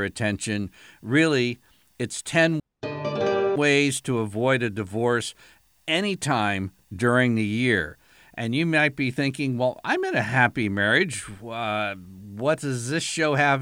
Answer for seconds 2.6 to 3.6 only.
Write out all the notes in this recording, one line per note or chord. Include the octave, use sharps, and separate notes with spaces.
D3 D#5
D5
A#3
G3
D5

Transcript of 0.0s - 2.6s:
attention. Really, it's 10